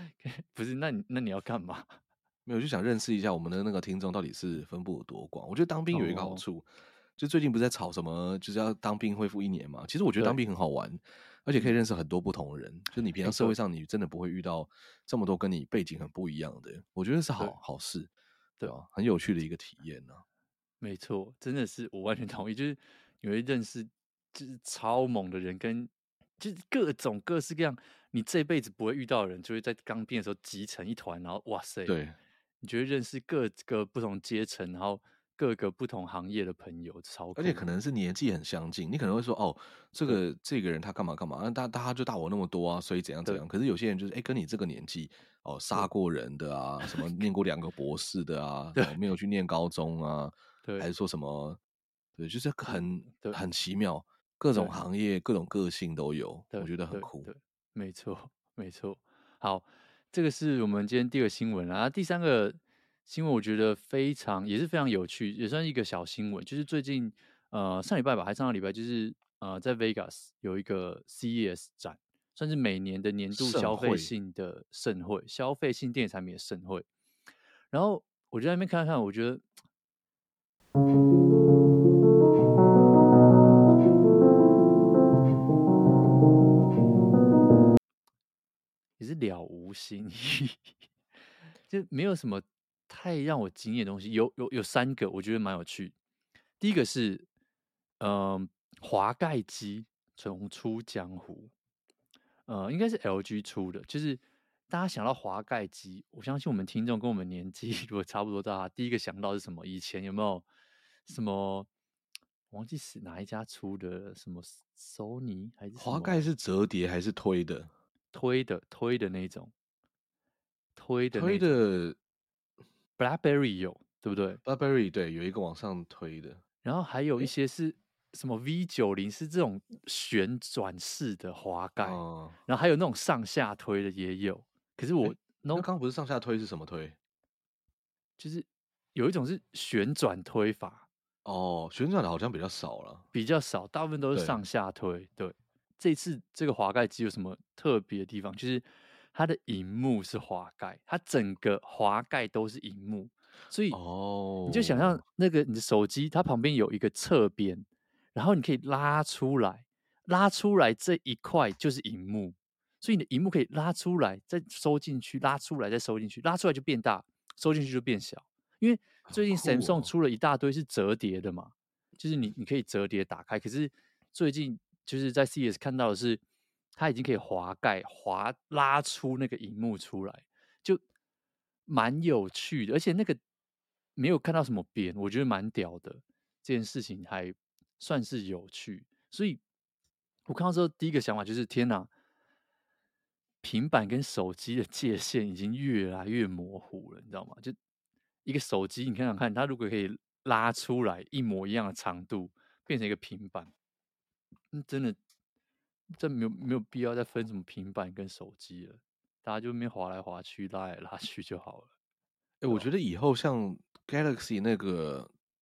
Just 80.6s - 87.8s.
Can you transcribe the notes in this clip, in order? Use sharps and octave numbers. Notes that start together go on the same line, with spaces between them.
C#3
C#3
F3
A3
C#3
C#3
F3
A3
D#4
B2
F#3
B3
D#4
B2
F#3
B3
E4
F3
A3
C4
E4
F3
A3
C4
C3
C3
D#3
F#3
C3
C3
D#3
F#3
D#4
A#2
F#3
B3
D#4
A#2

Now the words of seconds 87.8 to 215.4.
也是了无新意，就没有什么太让我惊艳的东西。有有有三个，我觉得蛮有趣。第一个是。嗯，滑盖机重出江湖，呃，应该是 LG 出的。就是大家想到滑盖机，我相信我们听众跟我们年纪 如果差不多大，第一个想到是什么？以前有没有什么？忘记是哪一家出的？什么 Sony 还是滑盖是折叠还是推的？推的，推的那种，推的推的。BlackBerry 有对不对？BlackBerry 对，有一个往上推的。然后还有一些是 什么 V 九零是这种旋转式的滑盖，嗯，然后还有那种上下推的也有。可是我那刚刚不是上下推是什么推？就是有一种是旋转推法。哦，旋转的好像比较少了，比较少，大部分都是上下推。对，对这次这个滑盖机有什么特别的地方？就是它的荧幕是滑盖，它整个滑盖都是荧幕，所以哦，你就想象那个你的手机，它旁边有一个侧边，然后你可以拉出来，拉出来这一块就是荧幕，所以你的荧幕可以拉出来再收进去，拉出来再收进去，拉出来就变大，收进去就变小。因为最近 Samsung 出了一大堆是折叠的嘛，就是你你可以折叠打开。可是 最近就是在 CES 看到的是，它已经可以滑盖滑拉出那个荧幕出来，就蛮有趣的。而且那个没有看到什么边，我觉得蛮屌的。这件事情还算是有趣，所以我看到之后第一个想法就是：天哪，平板跟手机的界限已经越来越模糊了，你知道吗？就一个手机，你看看看，它如果可以拉出来一模一样的长度，变成一个平板，嗯，真的，这没有没有必要再分什么平板跟手机了，大家就那边滑来划去，拉来拉去就好了。哎、欸，我觉得以后像 Galaxy 那个，